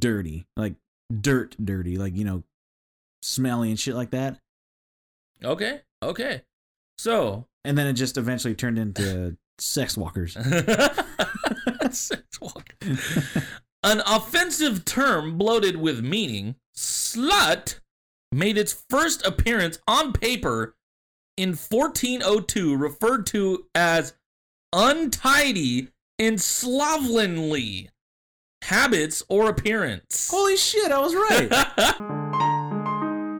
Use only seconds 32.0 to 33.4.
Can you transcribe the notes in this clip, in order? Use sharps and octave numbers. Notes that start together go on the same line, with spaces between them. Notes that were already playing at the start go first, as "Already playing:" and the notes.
Already playing: G#3
D3
C6
D3 A#5
G#3
C6
D#4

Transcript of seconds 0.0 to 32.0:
dirty, like dirt dirty, like you know, smelly and shit like that. Okay. Okay. So And then it just eventually turned into sex walkers. Sex walk. An offensive term bloated with meaning, slut, made its first appearance on paper in 1402, referred to as untidy and slovenly habits or appearance. Holy shit, I was right.